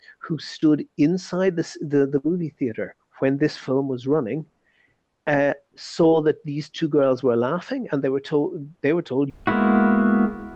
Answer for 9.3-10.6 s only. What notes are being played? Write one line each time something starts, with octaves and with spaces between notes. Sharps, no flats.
G#3 A#3 B3 E4 F#4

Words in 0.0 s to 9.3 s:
who stood inside this, the, the movie theater when this film was running uh, saw that these two girls were laughing, and they were told they were told